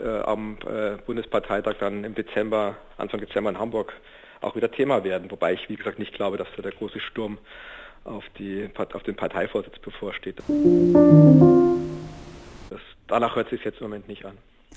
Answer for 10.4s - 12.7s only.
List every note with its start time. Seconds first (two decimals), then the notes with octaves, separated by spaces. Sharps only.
10.49 D4
10.64 F3
10.80 F3
10.95 D4
11.10 D#3
11.26 C4
11.41 F4